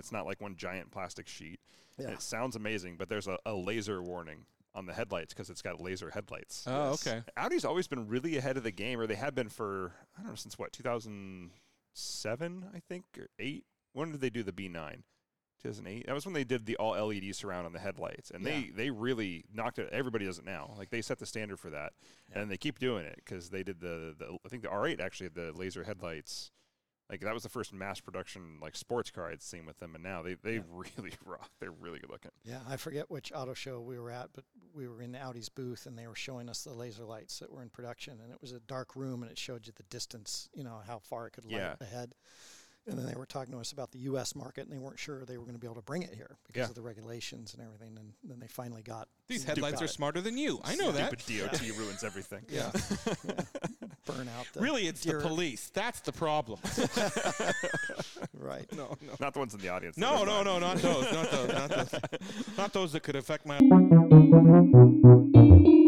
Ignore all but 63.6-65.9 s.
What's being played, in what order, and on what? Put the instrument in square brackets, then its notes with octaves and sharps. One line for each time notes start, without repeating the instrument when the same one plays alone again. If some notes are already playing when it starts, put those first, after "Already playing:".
Already playing: [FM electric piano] C4 D4
[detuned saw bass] F#3
E3
[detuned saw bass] D#3 [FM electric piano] C#4 D#4
[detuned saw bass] E3
E3
F3
B2
B2
[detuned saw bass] A#2 [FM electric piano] D4 E4
[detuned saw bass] F2
[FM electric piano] D#4 F4